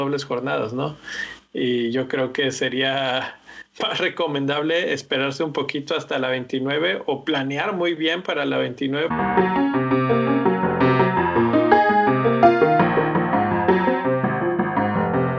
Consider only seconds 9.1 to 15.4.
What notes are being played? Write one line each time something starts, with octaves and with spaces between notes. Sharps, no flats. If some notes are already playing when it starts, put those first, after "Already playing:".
Already playing: D#2
C2
F#3
C#4
C3
C3
A#3
C#4
F#3
F1
C3
F#3
F2
A#2
D#4
G#4
G#3
C3
A#3
F4
D#3
A#1
D#3
A#1
G#2
F2
F#3
C4
C3
G#1
F3
G#1
G#2
F1
C3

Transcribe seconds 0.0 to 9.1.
dobles jornadas, ¿no? Y yo creo que sería más recomendable esperarse un poquito hasta la 29 o planear muy bien para la 29